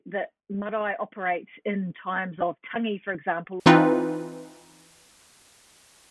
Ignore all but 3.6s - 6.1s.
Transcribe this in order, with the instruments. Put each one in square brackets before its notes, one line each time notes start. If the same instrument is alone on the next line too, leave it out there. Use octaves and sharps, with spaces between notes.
[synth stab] E3 C4 D#4 F4 B4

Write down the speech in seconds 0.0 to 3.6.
that marae operates in times of tangi, for example,